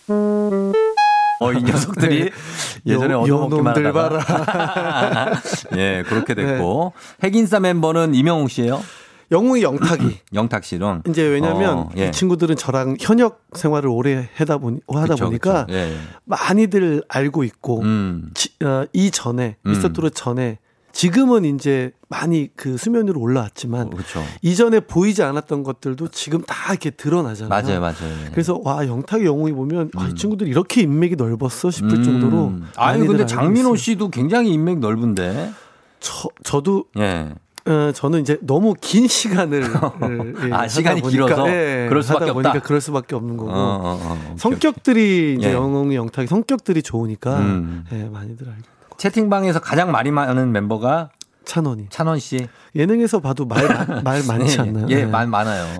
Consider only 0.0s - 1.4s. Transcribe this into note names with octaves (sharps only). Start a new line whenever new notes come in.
G#3
G3
A4
G#5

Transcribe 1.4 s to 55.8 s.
어, 이 녀석들이 네. 예전에 요- 얻어먹기만 하다가. 예, 그렇게 됐고. 핵인싸 멤버는 이명웅 씨예요 영웅이 영탁이. 영탁 씨랑. 이제 왜냐면 어, 예. 이 친구들은 저랑 현역 생활을 오래 하다 보니 하다 그쵸, 보니까 그쵸. 예, 예. 많이들 알고 있고 음. 지- 어, 이 전에 음. 미스터 트롯 전에 지금은 이제 많이 그 수면 위로 올라왔지만 그렇죠. 이전에 보이지 않았던 것들도 지금 다 이렇게 드러나잖아요. 맞아요, 맞아요. 예. 그래서 와 영탁이 영웅이 보면 아, 이 친구들이 이렇게 인맥이 넓었어 싶을 정도로. 음. 아니 많이들 근데 장민호 있어요. 씨도 굉장히 인맥 넓은데. 저 저도 예. 어, 저는 이제 너무 긴 시간을 예, 아, 하다 시간이 보니까, 길어서 예, 그럴 수밖에 하다 보니까 없다? 그럴 수밖에 없는 거고 어, 어, 어, 성격들이 이제 예. 영웅이 영탁이 성격들이 좋으니까 음. 예, 많이들 알고 채팅방에서 가장 말이 많은 멤버가 찬원이 찬원 씨. 예능에서 봐도 말, 말 많지 예, 않나요? 예, 예. 말 많아요.